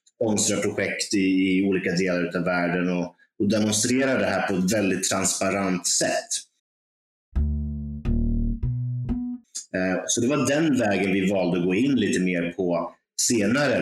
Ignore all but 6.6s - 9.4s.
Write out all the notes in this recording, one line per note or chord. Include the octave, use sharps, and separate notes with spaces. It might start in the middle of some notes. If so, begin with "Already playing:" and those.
D2
D#1
B2
B3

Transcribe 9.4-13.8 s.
Eh, så det var den vägen vi valde att gå in lite mer på senare